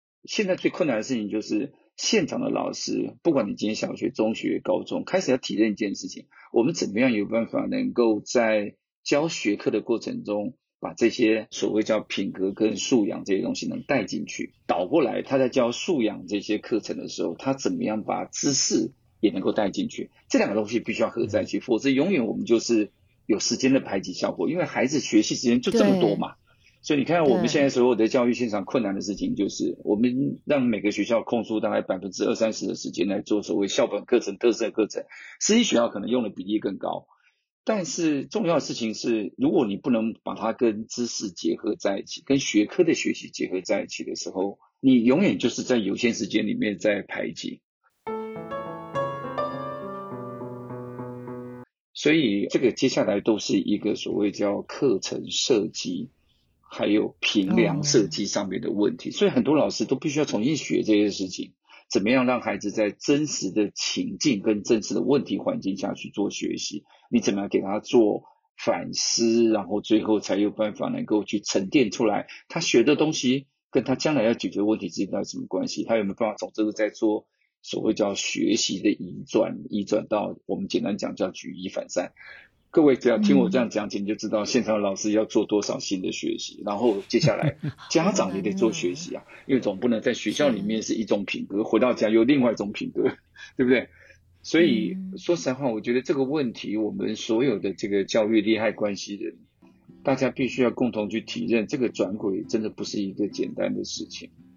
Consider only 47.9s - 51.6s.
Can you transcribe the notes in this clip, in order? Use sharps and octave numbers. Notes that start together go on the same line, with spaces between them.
A3 A4
E3
C#5
E3
C#3 C#5
C4
D5
C#3
G3
B2
B2
B2
B2
B2